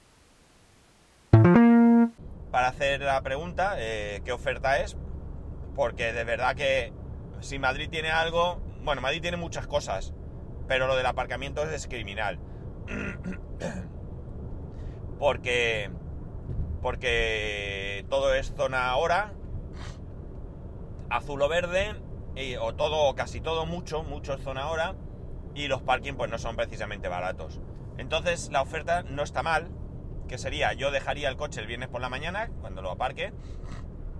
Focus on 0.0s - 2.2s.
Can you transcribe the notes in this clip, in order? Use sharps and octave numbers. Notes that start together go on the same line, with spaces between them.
A2
F3
A#3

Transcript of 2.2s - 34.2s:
para hacer la pregunta, eh, ¿qué oferta es? Porque de verdad que si Madrid tiene algo, bueno, Madrid tiene muchas cosas, pero lo del aparcamiento es criminal. porque porque todo es zona hora, azul o verde, o todo, o casi todo mucho, mucho zona hora, y los parking pues no son precisamente baratos. Entonces la oferta no está mal, que sería yo dejaría el coche el viernes por la mañana, cuando lo aparque,